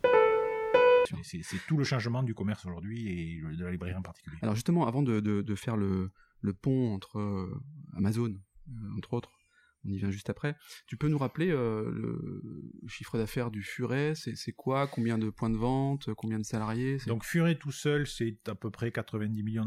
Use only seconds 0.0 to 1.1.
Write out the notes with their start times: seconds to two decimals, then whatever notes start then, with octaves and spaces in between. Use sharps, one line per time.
0.04 B4
0.13 A4
0.74 B4